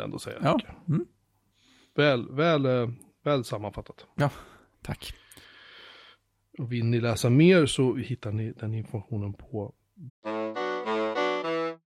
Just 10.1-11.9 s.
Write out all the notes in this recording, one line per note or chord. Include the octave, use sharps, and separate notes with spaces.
A2
F#3 B3 D4 F#4
A2
F#3 B3 D4 F#4
E3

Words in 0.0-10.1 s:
ändå säga. Ja, mm. Väl, väl, eh, väl sammanfattat. ja. tack. Och vill ni läsa mer så hittar ni den informationen på